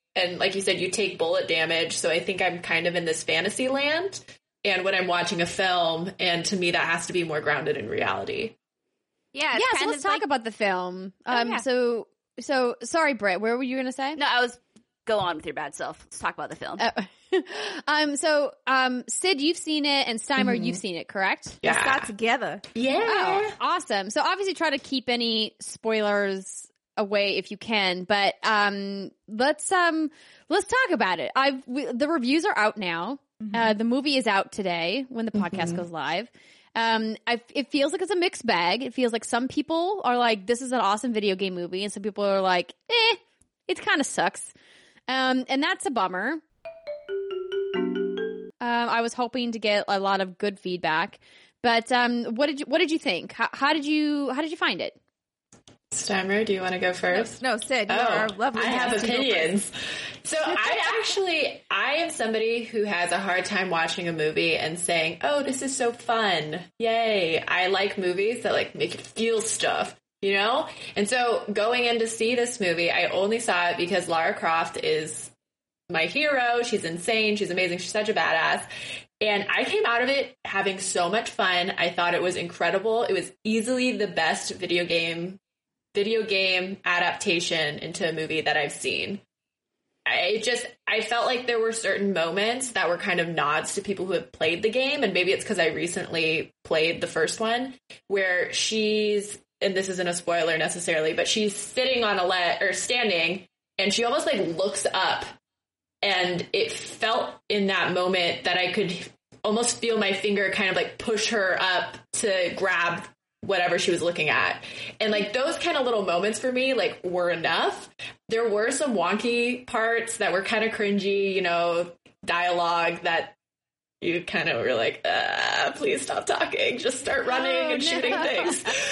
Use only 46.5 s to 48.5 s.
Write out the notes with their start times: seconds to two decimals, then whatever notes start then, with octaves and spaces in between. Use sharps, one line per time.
46.65 E5
46.87 D5
47.09 G4
47.31 F#4
47.52 G4
47.74 F#3 B3 D4 F#4
47.95 G4
48.17 A4